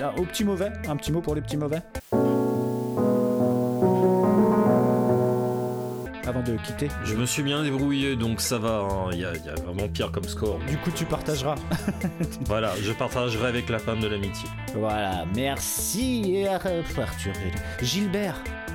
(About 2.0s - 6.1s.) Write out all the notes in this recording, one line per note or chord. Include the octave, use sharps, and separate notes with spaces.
B2 A3 C#4
B2
B2 G#3 B3
B2
B2 F#3
F#3
B2 G#3
F#3 A3
G#3
B2 F#3
B2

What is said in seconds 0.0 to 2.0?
au petit mauvais. Un petit mot pour les petits mauvais